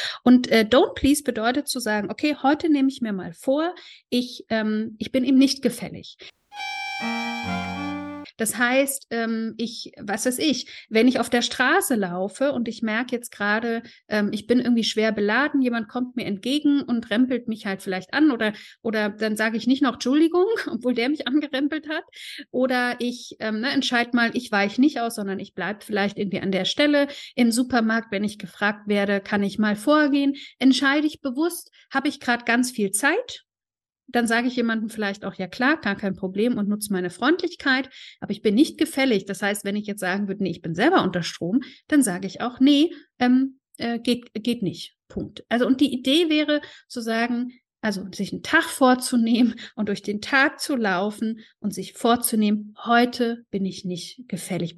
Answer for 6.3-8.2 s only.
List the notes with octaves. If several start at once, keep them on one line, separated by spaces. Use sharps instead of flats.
G5 G#5
A#3 E5
F#2 F5
D4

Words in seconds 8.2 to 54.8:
Das heißt, ähm, ich, was weiß ich, wenn ich auf der Straße laufe und ich merke jetzt gerade, ähm, ich bin irgendwie schwer beladen, jemand kommt mir entgegen und rempelt mich halt vielleicht an oder, oder dann sage ich nicht noch Entschuldigung, obwohl der mich angerempelt hat. Oder ich ähm, ne, entscheide mal, ich weiche nicht aus, sondern ich bleibe vielleicht irgendwie an der Stelle. Im Supermarkt, wenn ich gefragt werde, kann ich mal vorgehen. Entscheide ich bewusst, habe ich gerade ganz viel Zeit dann sage ich jemandem vielleicht auch, ja klar, gar kein Problem und nutze meine Freundlichkeit, aber ich bin nicht gefällig. Das heißt, wenn ich jetzt sagen würde, nee, ich bin selber unter Strom, dann sage ich auch, nee, ähm, äh, geht, geht nicht. Punkt. Also und die Idee wäre zu sagen, also sich einen Tag vorzunehmen und durch den Tag zu laufen und sich vorzunehmen, heute bin ich nicht gefällig.